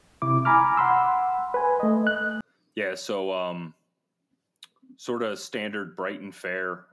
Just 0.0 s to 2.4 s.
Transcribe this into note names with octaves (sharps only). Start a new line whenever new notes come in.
C3 E4 D6
G#5 A#5 B5 D6 F6
F#5 B5 C6 E6
B4 G#5
A3 D#5
F#6